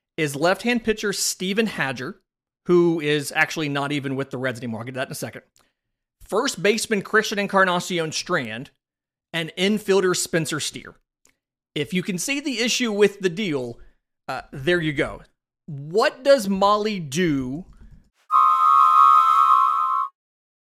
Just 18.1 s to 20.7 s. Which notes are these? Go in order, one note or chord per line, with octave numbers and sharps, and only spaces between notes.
C6 C#6 D#6 E6